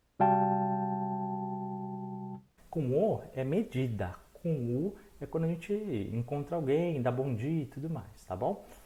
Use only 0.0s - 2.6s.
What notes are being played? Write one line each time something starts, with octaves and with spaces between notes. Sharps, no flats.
C3 G3 F#4 F5 G5 A5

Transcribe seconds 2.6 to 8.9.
Com O é medida, com U é quando a gente encontra alguém, dá bom dia e tudo mais, tá bom?